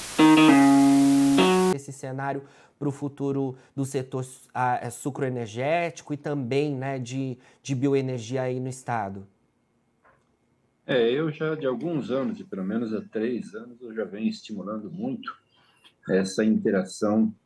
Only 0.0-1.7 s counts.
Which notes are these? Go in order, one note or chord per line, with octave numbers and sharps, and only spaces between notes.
D#3
D#3
C#3
F#3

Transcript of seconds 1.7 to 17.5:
esse cenário para o futuro do setor a, é, sucroenergético e também né, de, de bioenergia aí no estado? É, eu já de alguns anos, de pelo menos há três anos, eu já venho estimulando muito essa interação